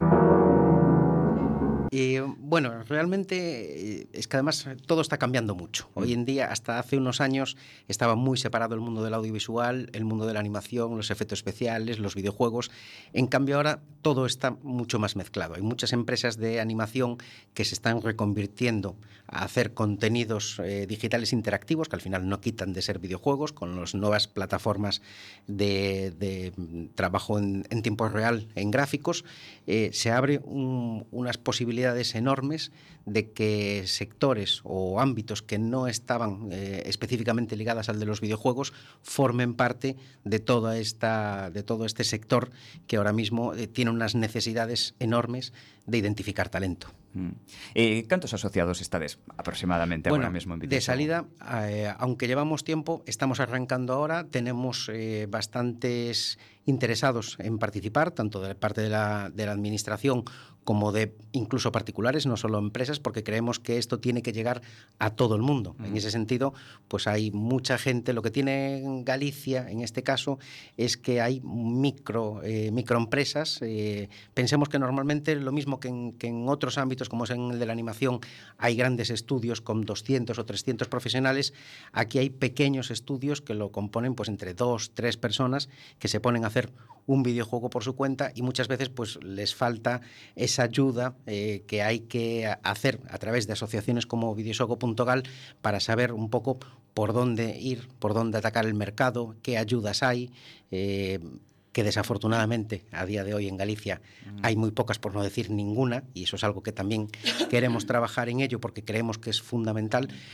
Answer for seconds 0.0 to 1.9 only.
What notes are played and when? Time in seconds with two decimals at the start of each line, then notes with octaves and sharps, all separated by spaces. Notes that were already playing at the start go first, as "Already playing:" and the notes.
Already playing: E2 E3 G3
0.11 E2 F#3 A#3
0.30 E2
0.49 C#3
0.68 E3
0.87 C#3
1.06 C#3
1.24 C#2
1.43 C#2
1.61 C#2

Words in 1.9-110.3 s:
Eh, bueno, realmente eh, es que además todo está cambiando mucho. Mm. Hoy en día, hasta hace unos años, estaba muy separado el mundo del audiovisual, el mundo de la animación, los efectos especiales, los videojuegos. En cambio ahora todo está mucho más mezclado. Hay muchas empresas de animación que se están reconvirtiendo a hacer contenidos eh, digitales interactivos que al final no quitan de ser videojuegos, con las nuevas plataformas de, trabajo en, en, tiempo real en gráficos, eh, se abre un, unas posibilidades enormes de que sectores o ámbitos que no estaban eh, específicamente ligadas al de los videojuegos formen parte de toda esta de todo este sector que ahora mismo eh, tiene unas necesidades enormes de identificar talento. Mm. Eh, ¿Cantos asociados estades aproximadamente bueno, ahora mismo en De salida, aunque llevamos tiempo, estamos arrancando ahora, tenemos bastantes interesados en participar, tanto de parte de la, de la administración como de incluso particulares, no solo empresas, porque creemos que esto tiene que llegar a todo el mundo. Mm. En ese sentido, pues hay mucha gente. Lo que tiene Galicia, en este caso, es que hay micro, eh, microempresas. Eh, pensemos que normalmente lo mismo que en, que en otros ámbitos, como es en el de la animación, hay grandes estudios con 200 o 300 profesionales. Aquí hay pequeños estudios que lo componen pues entre dos, tres personas que se ponen a hacer un videojuego por su cuenta y muchas veces pues les falta esa ayuda eh, que hay que hacer a través de asociaciones como videosogo.gal para saber un poco por dónde ir, por dónde atacar el mercado, qué ayudas hay. Eh, que desafortunadamente a día de hoy en Galicia mm. hay muy pocas, por no decir ninguna, y eso es algo que también queremos trabajar en ello porque creemos que es fundamental,